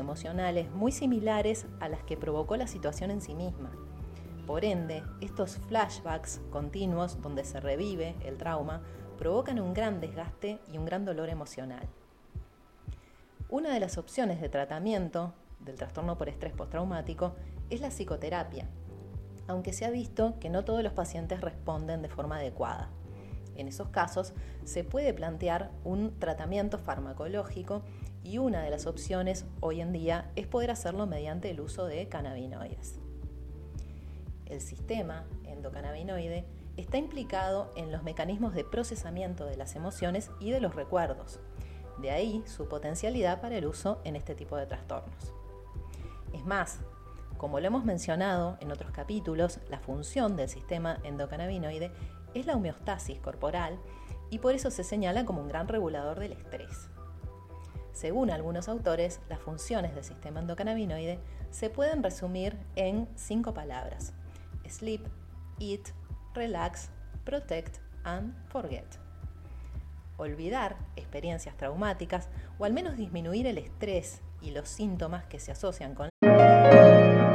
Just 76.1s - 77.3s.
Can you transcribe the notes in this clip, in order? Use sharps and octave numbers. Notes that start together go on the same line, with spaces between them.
A#2 G#3 D#5
F5
C#5
A#2 F3 G#3 D#5
A#2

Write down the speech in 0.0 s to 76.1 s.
emocionales muy similares a las que provocó la situación en sí misma. Por ende, estos flashbacks continuos donde se revive el trauma provocan un gran desgaste y un gran dolor emocional. Una de las opciones de tratamiento del trastorno por estrés postraumático es la psicoterapia, aunque se ha visto que no todos los pacientes responden de forma adecuada. En esos casos se puede plantear un tratamiento farmacológico y una de las opciones hoy en día es poder hacerlo mediante el uso de cannabinoides el sistema endocannabinoide está implicado en los mecanismos de procesamiento de las emociones y de los recuerdos. De ahí su potencialidad para el uso en este tipo de trastornos. Es más, como lo hemos mencionado en otros capítulos, la función del sistema endocannabinoide es la homeostasis corporal y por eso se señala como un gran regulador del estrés. Según algunos autores, las funciones del sistema endocannabinoide se pueden resumir en cinco palabras sleep, eat, relax, protect and forget. Olvidar experiencias traumáticas o al menos disminuir el estrés y los síntomas que se asocian con